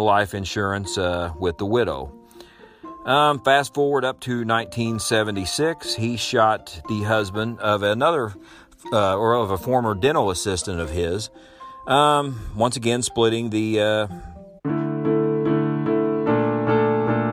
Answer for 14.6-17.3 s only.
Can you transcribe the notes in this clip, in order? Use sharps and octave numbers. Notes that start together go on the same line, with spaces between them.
D3 A3 E4
D3 A3 E4
D3 A3 E4
D3 A3 E4
A#2 A3 D4 A4
A#2 A3 D4 A4
A#2 A3 D4 A4